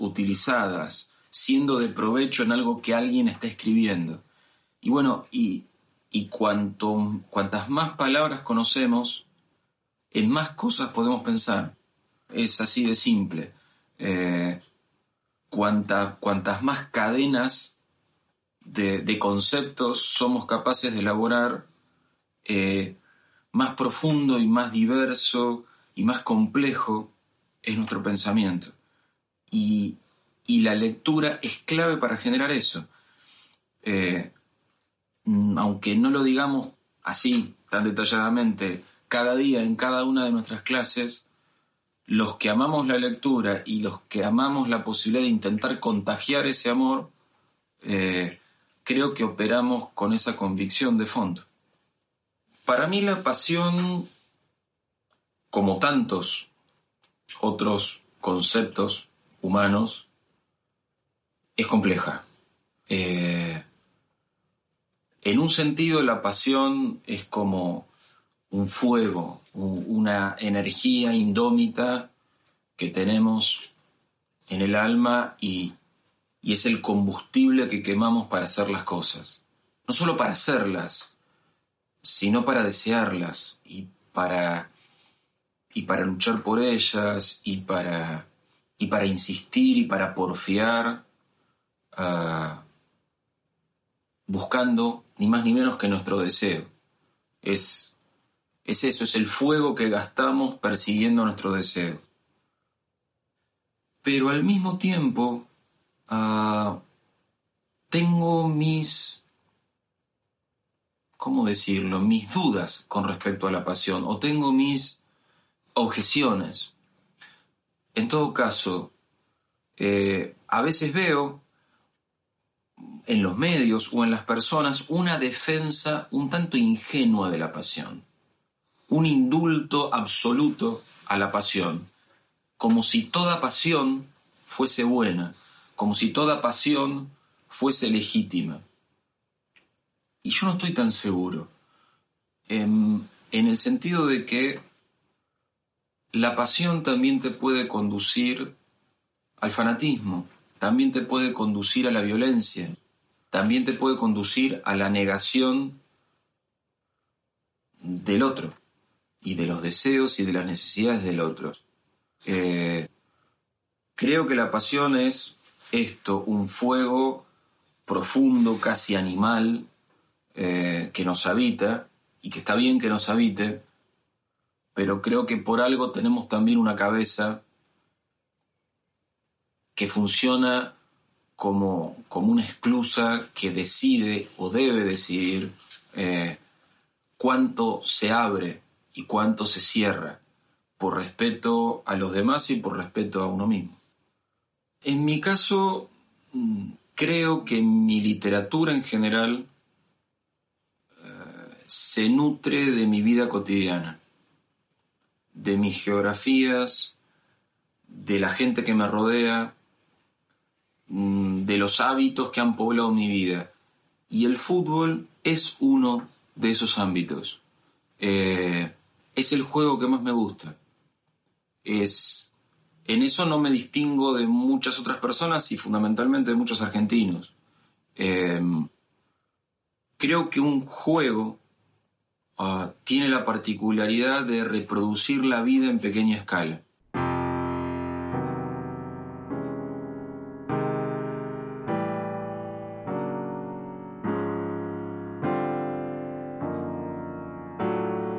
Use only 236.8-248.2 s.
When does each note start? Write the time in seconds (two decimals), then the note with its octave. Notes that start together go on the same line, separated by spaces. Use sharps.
236.94 F2 C3 F3
238.12 C3 D#3 F#3 B3
239.30 C3 E3 G#3 C#4
240.49 C3 D#3 G#3
241.67 A2 E3 G3
242.86 C#3 F#3 A#3 D4
244.04 G#2 F3 G#3 C#4
245.22 D3 G3 C4 F4
246.41 F#2 D3 F3 A#3 D#4
247.59 A2 F#3 A3 D4 F4